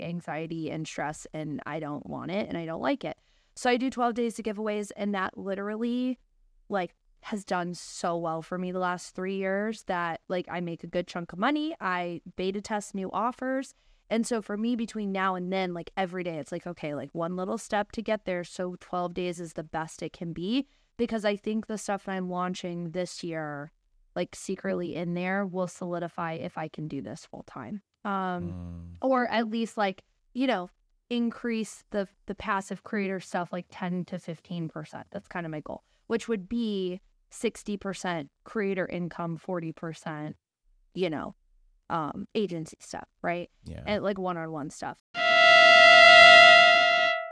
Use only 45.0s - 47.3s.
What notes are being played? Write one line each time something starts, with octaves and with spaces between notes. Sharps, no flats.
E5 F5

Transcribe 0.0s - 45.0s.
anxiety and stress, and I don't want it and I don't like it. So I do 12 days of giveaways, and that literally, like, has done so well for me the last three years that, like, I make a good chunk of money. I beta test new offers. And so for me, between now and then, like, every day, it's like, okay, like one little step to get there. So 12 days is the best it can be because I think the stuff that I'm launching this year, like, secretly in there, will solidify if I can do this full time. Um, mm. or at least like, you know, increase the the passive creator stuff like 10 to 15%. That's kind of my goal, which would be 60% creator income, 40%, you know, um agency stuff, right? Yeah. And like one-on-one stuff.